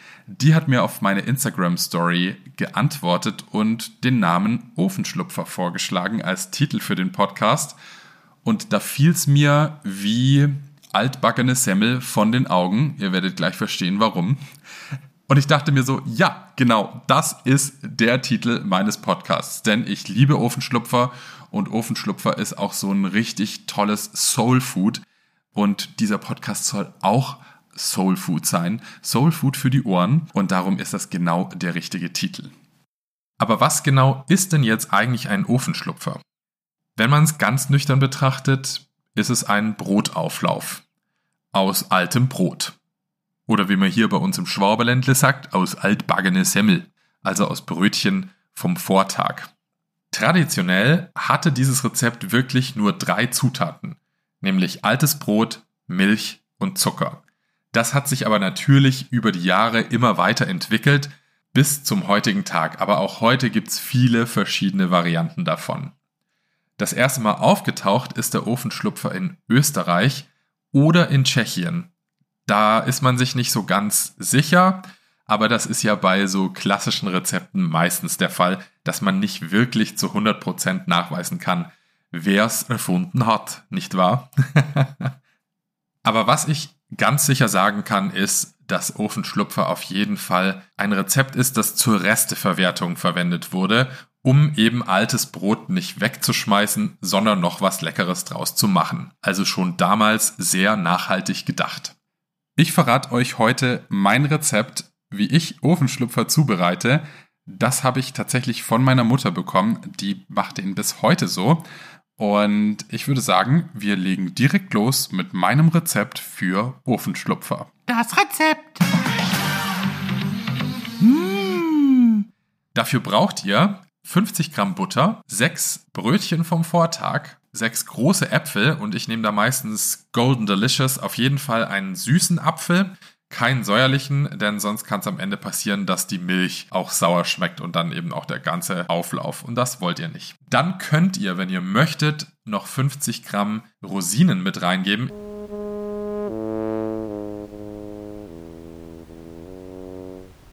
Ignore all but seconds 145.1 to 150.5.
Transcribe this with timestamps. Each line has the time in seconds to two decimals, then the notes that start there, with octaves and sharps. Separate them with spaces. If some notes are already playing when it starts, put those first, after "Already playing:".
Already playing: G#3
145.49 G#3
146.29 A2
147.08 G#2
147.48 G#2
148.27 E2
149.06 E2
149.45 F#2